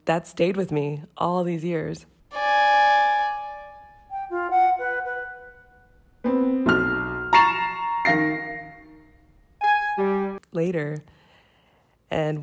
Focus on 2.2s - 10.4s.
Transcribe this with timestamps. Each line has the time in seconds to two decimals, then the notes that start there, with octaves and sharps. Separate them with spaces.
2.35 D5 G#5
4.11 G5
4.30 F4
4.50 F#5
4.79 B4
5.05 B4
6.24 B3 C4
6.66 B1 F6
7.33 A#5 C#6 A6 C7 E7 F7
8.05 D#3 F5 A#6 C7
9.62 G#5
9.98 G3